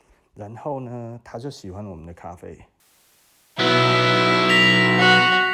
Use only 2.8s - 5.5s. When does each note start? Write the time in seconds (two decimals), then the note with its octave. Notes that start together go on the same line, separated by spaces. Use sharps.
3.59 F#3 B3 E4
4.49 A#6 B6 F7
4.98 F#4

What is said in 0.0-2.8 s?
然后呢，他就喜欢我们的咖啡。